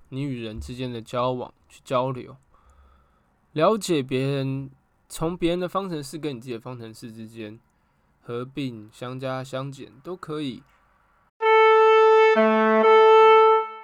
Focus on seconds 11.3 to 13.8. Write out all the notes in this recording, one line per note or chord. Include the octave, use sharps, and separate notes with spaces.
A4
A3
A4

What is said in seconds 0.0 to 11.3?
你与人之间的交往，去交流，了解别人，从别人的方程式跟你自己的方程式之间合并、相加、相减都可以，